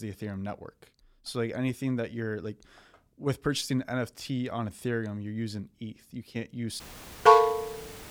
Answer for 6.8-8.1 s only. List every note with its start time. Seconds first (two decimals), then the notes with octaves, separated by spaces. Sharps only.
7.25 A4 A#4 F5 A5 B5 C#6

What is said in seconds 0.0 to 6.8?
the Ethereum network. So like anything that you're like with purchasing an NFT on Ethereum, you're using ETH. You can't use